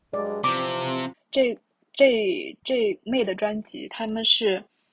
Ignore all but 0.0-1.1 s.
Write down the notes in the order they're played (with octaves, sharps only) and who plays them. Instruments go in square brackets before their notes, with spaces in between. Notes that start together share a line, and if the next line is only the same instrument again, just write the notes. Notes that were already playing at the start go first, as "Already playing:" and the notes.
[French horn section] G2 F#3 G#3 [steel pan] D5
[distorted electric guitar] C3 [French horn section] E3 F3 C4 [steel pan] D6